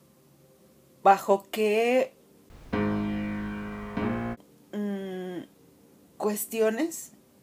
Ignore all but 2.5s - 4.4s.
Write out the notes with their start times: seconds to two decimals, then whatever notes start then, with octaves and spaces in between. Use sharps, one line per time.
2.73 G#1 G#2
3.97 G#2
4.02 A#1 A#2